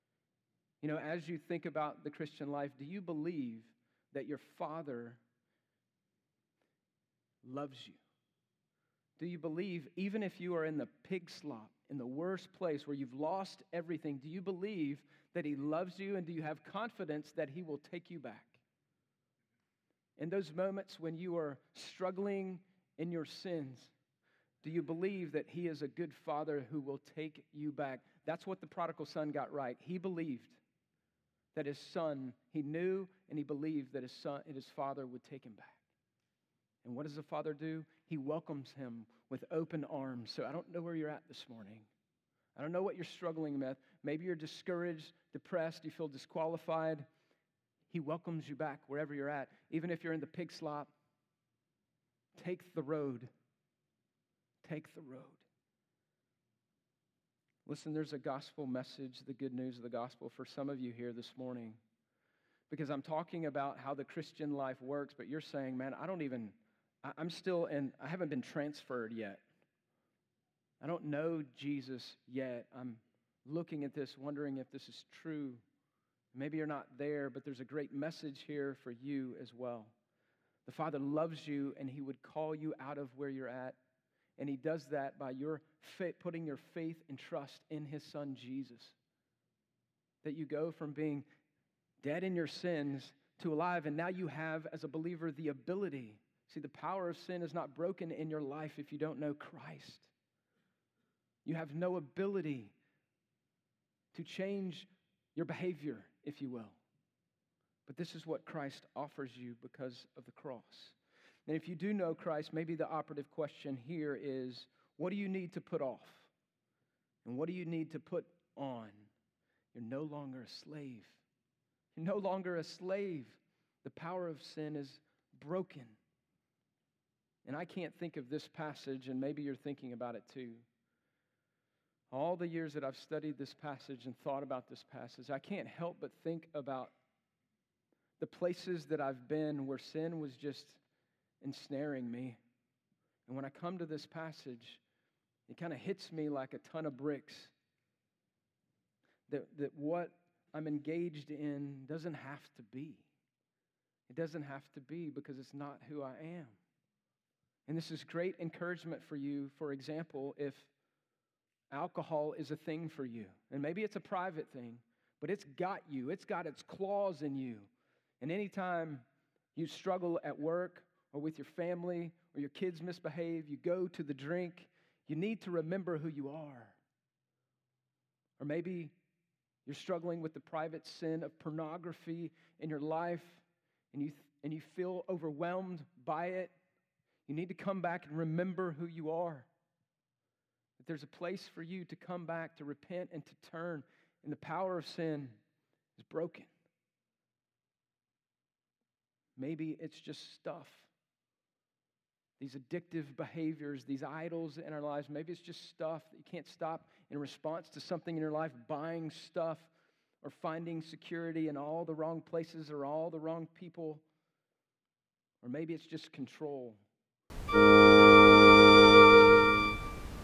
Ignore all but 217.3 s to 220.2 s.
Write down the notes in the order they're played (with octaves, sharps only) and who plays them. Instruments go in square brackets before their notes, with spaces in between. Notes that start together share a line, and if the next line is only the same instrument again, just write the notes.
[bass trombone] G#2 [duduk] A#4 [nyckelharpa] D6